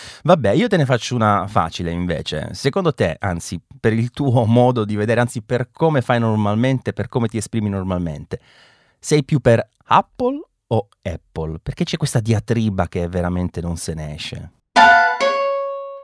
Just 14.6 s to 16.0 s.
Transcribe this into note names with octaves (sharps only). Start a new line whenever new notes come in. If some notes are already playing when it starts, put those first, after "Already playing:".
B4 F5 F#5 A5
C#5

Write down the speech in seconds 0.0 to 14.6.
Vabbè, io te ne faccio una facile invece. Secondo te, anzi, per il tuo modo di vedere, anzi, per come fai normalmente, per come ti esprimi normalmente, sei più per Apple o Apple? Perché c'è questa diatriba che veramente non se ne esce.